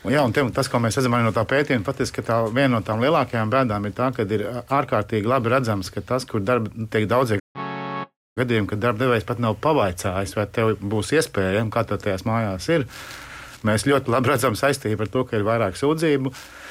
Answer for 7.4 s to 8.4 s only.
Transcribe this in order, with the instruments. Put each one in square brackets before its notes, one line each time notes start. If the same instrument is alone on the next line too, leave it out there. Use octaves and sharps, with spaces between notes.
[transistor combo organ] C#3 F#3 A3 C#4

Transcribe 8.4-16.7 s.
gadījumi, kad darba devējs pat nav pavaicājis, vai tev būs iespēja, kā tev tajās mājās ir Mēs ļoti labi redzam saistību ar to, ka ir vairāk sūdzību.